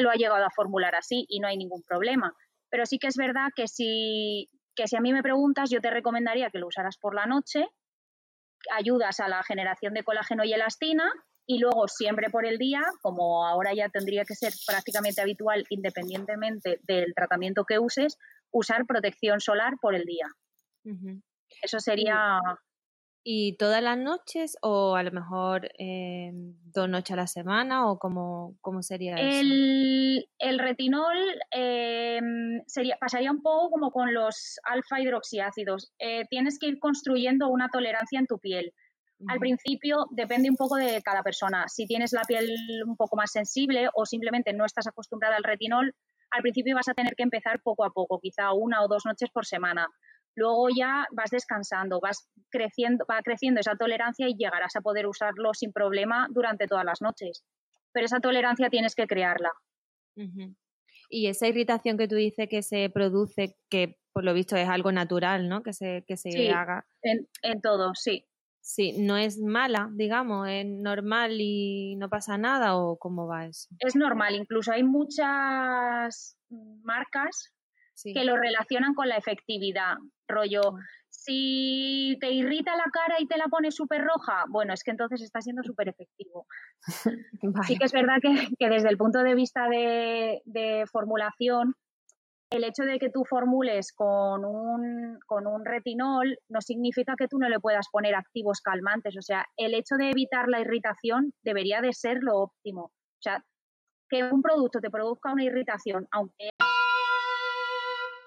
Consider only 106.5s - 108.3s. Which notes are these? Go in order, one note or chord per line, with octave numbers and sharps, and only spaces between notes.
B4 F6